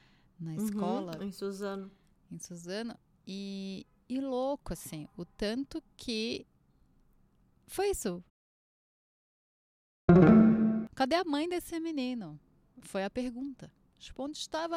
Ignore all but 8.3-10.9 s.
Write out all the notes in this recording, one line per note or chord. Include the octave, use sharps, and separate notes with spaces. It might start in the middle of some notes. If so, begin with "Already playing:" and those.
F3
F#3
D#3
A3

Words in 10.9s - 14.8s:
Cadê a mãe desse menino? Foi a pergunta. Tipo, onde estava